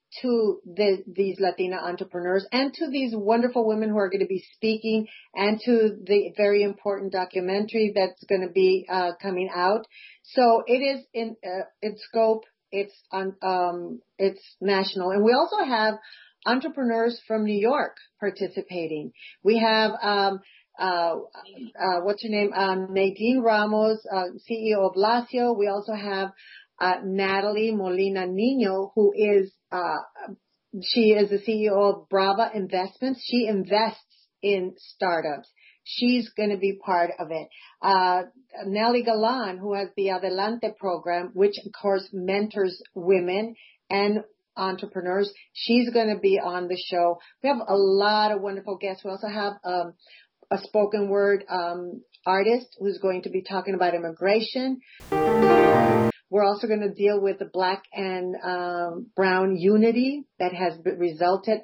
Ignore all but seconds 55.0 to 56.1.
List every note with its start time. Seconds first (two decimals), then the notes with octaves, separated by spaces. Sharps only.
55.12 D#3 G4
55.27 A3
55.42 D#3 G4
55.50 F4
55.58 D#4 G4
55.73 A#2
55.89 A3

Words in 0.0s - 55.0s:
to the, these Latina entrepreneurs and to these wonderful women who are going to be speaking and to the very important documentary that's going to be uh, coming out. So it is in uh, scope. It's on, um, it's national, and we also have entrepreneurs from New York participating. We have um, uh, uh, what's her name? Um, Nadine Ramos, uh, CEO of Lacio. We also have uh, Natalie Molina Nino, who is, uh, she is the CEO of Brava Investments. She invests in startups. She's going to be part of it. Uh, Nely Galan, who has the Adelante program, which of course mentors women and entrepreneurs. She's going to be on the show. We have a lot of wonderful guests. We also have um, a spoken word um, artist who's going to be talking about immigration.